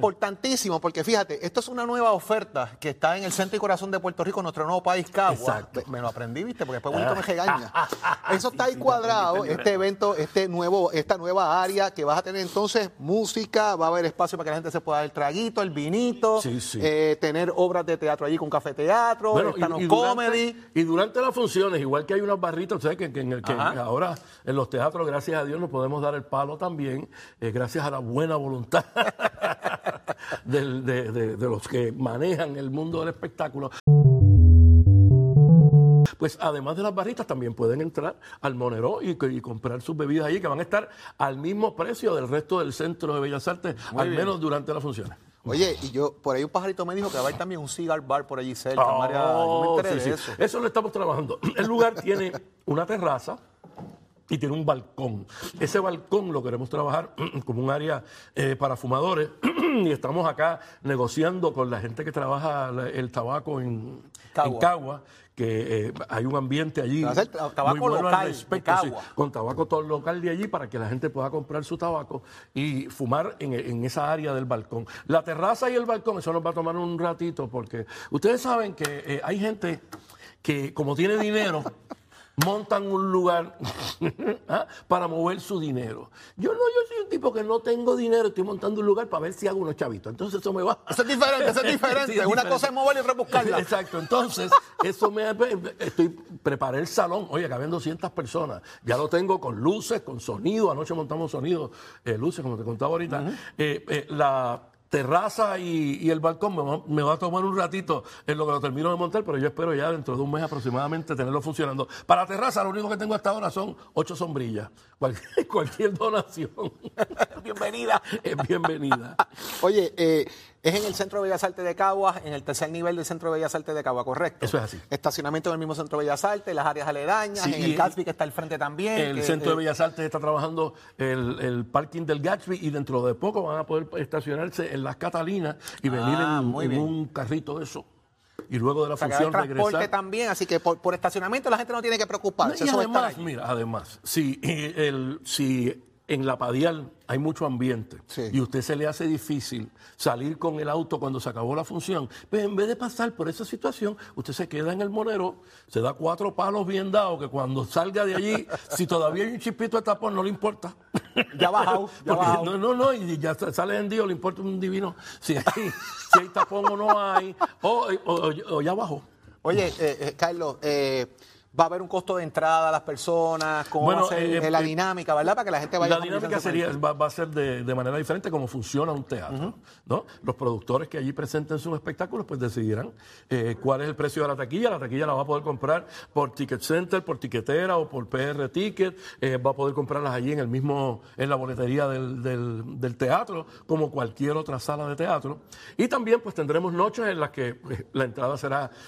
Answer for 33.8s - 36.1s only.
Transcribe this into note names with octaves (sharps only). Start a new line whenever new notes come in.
D3
C3
G2
E2
G2
C3
D3
E3
D3
D3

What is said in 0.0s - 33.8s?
Importantísimo, porque fíjate, esto es una nueva oferta que está en el centro y corazón de Puerto Rico, nuestro nuevo país, Cagua. Exacto. Me, me lo aprendí, ¿viste? Porque después bonito me regaña. Eso está ahí cuadrado, este evento, este nuevo, esta nueva área que vas a tener entonces música, va a haber espacio para que la gente se pueda dar el traguito, el vinito, Sí, sí. eh, tener obras de teatro allí con café teatro, Bueno, stand-up y, y comedy. durante, y durante las funciones, igual que hay unas barritas, ¿sabes? Que, que en el que ahora en los teatros, gracias a Dios, nos podemos dar el palo también, eh, gracias a la buena voluntad del- de, de- de los que manejan el mundo del espectáculo.